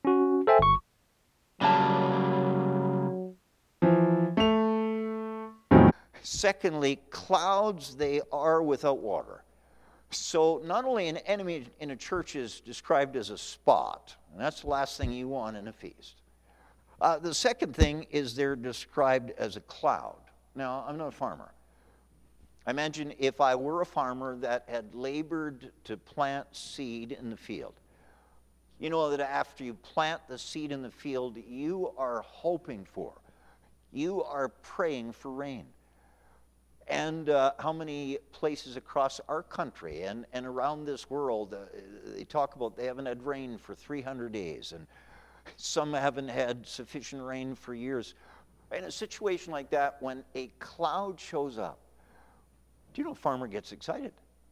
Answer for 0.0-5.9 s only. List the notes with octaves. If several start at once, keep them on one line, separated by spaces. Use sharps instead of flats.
C#4 F#4
A4 C5 E5 G5 G#5
G1 C#6
C#3 F#3 G3 A#3 D4 A5
E3 F3
A3 F7
E2 A2 C3 D#3 F3 F#3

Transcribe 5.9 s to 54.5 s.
Secondly, clouds they are without water. So, not only an enemy in a church is described as a spot, and that's the last thing you want in a feast. Uh, the second thing is they're described as a cloud. Now, I'm not a farmer. I Imagine if I were a farmer that had labored to plant seed in the field You know that after you plant the seed in the field, you are hoping for, you are praying for rain. And uh, how many places across our country and, and around this world, uh, they talk about they haven't had rain for 300 days, and some haven't had sufficient rain for years. In a situation like that, when a cloud shows up, do you know a farmer gets excited?